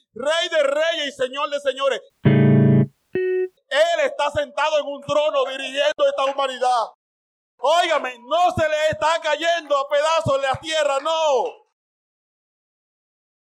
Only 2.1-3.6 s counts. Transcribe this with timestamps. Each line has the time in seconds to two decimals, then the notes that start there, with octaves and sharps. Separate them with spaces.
2.25 A2 C#3 G3 A3 D#4 G#4
3.15 F#4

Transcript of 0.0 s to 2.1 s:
rey de reyes y señor de señores.